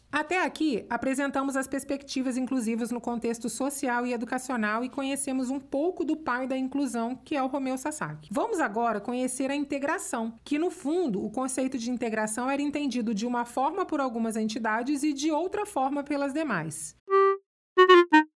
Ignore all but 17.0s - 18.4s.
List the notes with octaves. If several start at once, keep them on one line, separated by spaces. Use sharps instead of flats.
G4
F#4
F#4
F4
D#4